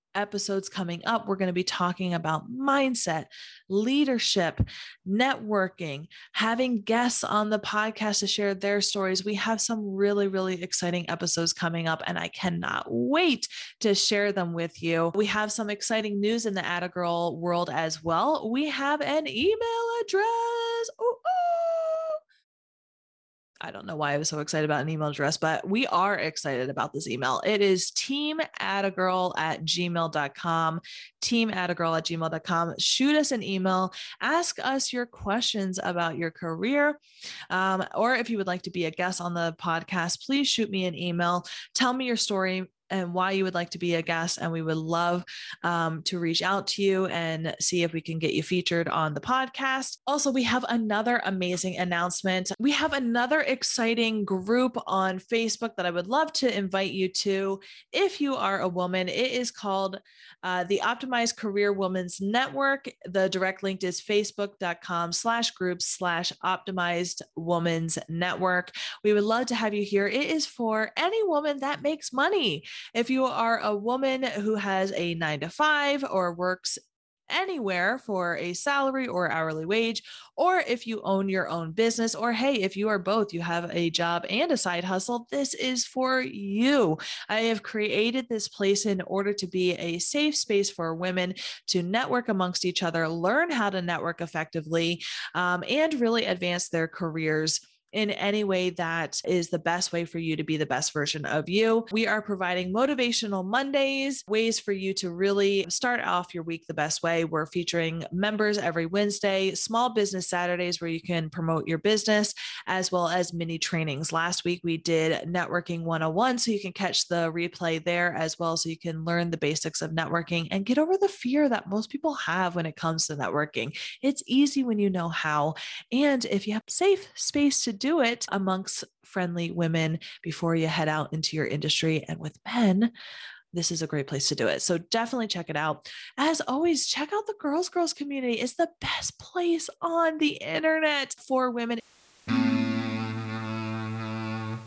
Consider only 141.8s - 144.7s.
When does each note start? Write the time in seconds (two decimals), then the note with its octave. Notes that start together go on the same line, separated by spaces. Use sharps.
142.28 A2 A#3 C4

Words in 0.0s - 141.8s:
episodes coming up, we're going to be talking about mindset, leadership, networking, having guests on the podcast to share their stories. We have some really, really exciting episodes coming up, and I cannot wait to share them with you. We have some exciting news in the Attagirl world as well. We have an email address. Ooh, ooh. I don't know why I was so excited about an email address, but we are excited about this email. It is teamattagirl at a girl at gmail.com. Teamattagirl at gmail.com. Shoot us an email. Ask us your questions about your career. Um, or if you would like to be a guest on the podcast, please shoot me an email. Tell me your story and why you would like to be a guest. And we would love um, to reach out to you and see if we can get you featured on the podcast. Also, we have another amazing announcement. We have another exciting group on Facebook that I would love to invite you to. If you are a woman, it is called uh, the Optimized Career Women's Network. The direct link is facebook.com slash groups slash optimized women's network. We would love to have you here. It is for any woman that makes money. If you are a woman who has a nine to five or works anywhere for a salary or hourly wage, or if you own your own business, or hey, if you are both, you have a job and a side hustle, this is for you. I have created this place in order to be a safe space for women to network amongst each other, learn how to network effectively, um, and really advance their careers in any way that is the best way for you to be the best version of you. We are providing motivational Mondays, ways for you to really start off your week the best way. We're featuring members every Wednesday, small business Saturdays where you can promote your business, as well as mini trainings. Last week we did networking 101, so you can catch the replay there as well, so you can learn the basics of networking and get over the fear that most people have when it comes to networking. It's easy when you know how. And if you have safe space to do it amongst friendly women before you head out into your industry and with men, this is a great place to do it. So definitely check it out. As always, check out the Girls Girls community. It's the best place on the internet for women.